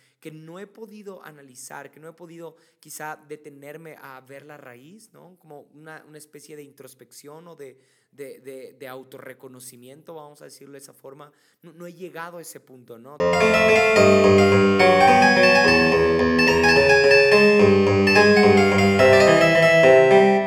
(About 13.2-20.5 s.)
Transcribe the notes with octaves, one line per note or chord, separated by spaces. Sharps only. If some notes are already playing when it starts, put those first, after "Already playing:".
Already playing: F2
F5
A3
E5
A3
F5
G2 D#5
G2
F5
G2
F#3 F#5
G5
B3
G#5
F#3
A5
G#5
E2 A5
E2
E2
A5
E2 A#5
G#5
A5
C#3
G#5
C#3
A5
G#3 A5
G2
G2
A5
G#3 G#5
F#5
G2
F5
G2
F5
C3 E5
D5
D#5
E3
E5
E3
E5
C3
G3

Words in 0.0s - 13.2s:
que no he podido analizar, que no he podido quizá detenerme a ver la raíz, ¿no? como una, una especie de introspección o de, de, de, de, autorreconocimiento, vamos a decirlo de esa forma. No, no he llegado a ese punto, ¿no?